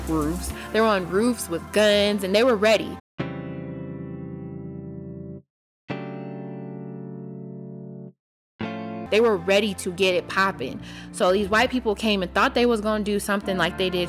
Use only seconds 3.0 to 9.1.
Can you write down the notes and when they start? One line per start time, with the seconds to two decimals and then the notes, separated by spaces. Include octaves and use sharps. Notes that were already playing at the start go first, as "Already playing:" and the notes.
3.19 F2 C#3 E3 G3 C4
5.90 C#3 F#3 A3 D4 G4
8.61 A2 F3 A3 C#4 F4